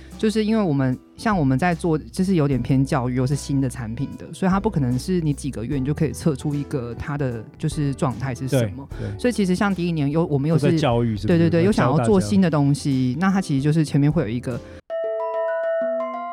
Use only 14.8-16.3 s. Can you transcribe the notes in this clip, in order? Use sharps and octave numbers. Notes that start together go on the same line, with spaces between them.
E5
A4
B5
E5
F#6
E5
B3
C6
F5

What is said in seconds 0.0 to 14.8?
就是因为我们像我们在做，就是有点偏教育，又是新的产品的，所以它不可能是你几个月你就可以测出一个它的就是状态是什么。所以其实像第一年又我们又是教育，对对对，又想要做新的东西，那它其实就是前面会有一个。